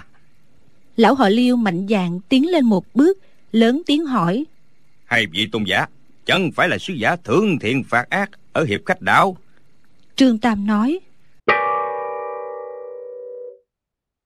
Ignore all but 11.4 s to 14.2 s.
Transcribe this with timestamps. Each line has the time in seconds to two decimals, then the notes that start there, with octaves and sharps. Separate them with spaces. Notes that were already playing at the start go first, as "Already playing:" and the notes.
11.48 G4 A#4 B4 C#5 D5 G#5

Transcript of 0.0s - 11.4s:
Lão họ liêu mạnh dạn tiến lên một bước lớn tiếng hỏi. Hai vị tôn giả chẳng phải là sứ giả thưởng thiện phạt ác ở hiệp khách đảo? Trương tam nói.